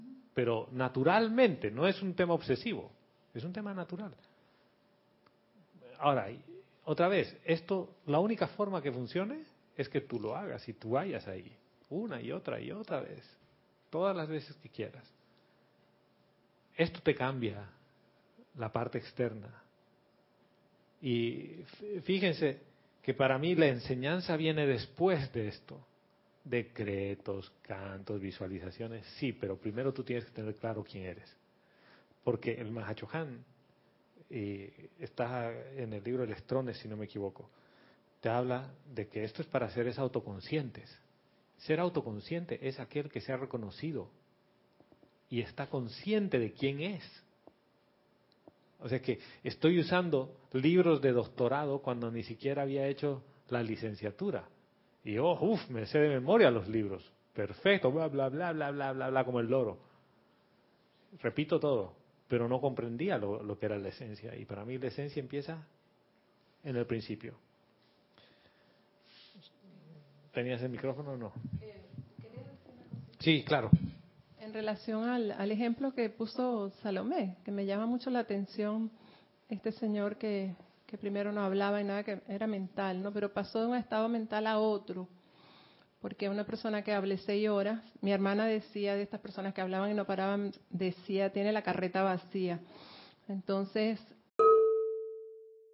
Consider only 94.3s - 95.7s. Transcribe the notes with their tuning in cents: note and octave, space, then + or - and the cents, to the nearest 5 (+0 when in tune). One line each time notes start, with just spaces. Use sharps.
A4 +10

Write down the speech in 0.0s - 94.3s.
pero naturalmente, no es un tema obsesivo, es un tema natural. Ahora, otra vez, esto, la única forma que funcione es que tú lo hagas y tú vayas ahí, una y otra y otra vez, todas las veces que quieras. Esto te cambia la parte externa. Y fíjense que para mí la enseñanza viene después de esto. Decretos, cantos, visualizaciones, sí, pero primero tú tienes que tener claro quién eres. Porque el Mahachohan eh, está en el libro Electrones, si no me equivoco, te habla de que esto es para seres autoconscientes. Ser autoconsciente es aquel que se ha reconocido y está consciente de quién es. O sea que estoy usando libros de doctorado cuando ni siquiera había hecho la licenciatura. Y oh, uff, me sé de memoria los libros. Perfecto, bla, bla, bla, bla, bla, bla, bla, como el loro. Repito todo, pero no comprendía lo, lo que era la esencia. Y para mí la esencia empieza en el principio. ¿Tenías el micrófono o no? Sí, claro. En relación al, ejemplo que puso Salomé, que me llama mucho la atención este señor que, que primero no hablaba y nada, que era mental, ¿no? Pero pasó de un estado mental a otro. Porque una persona que hable seis horas, mi hermana decía de estas personas que hablaban y no paraban, decía, tiene la carreta vacía. Entonces,